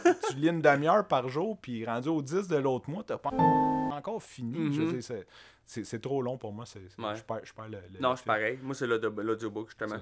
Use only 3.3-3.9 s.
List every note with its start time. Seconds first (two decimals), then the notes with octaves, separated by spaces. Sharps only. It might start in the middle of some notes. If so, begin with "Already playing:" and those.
Already playing: A3 C4 G5
3.39 D#3 A5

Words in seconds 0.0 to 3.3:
tu lis une demi-heure par jour, puis rendu au 10 de l'autre mois, t'as pas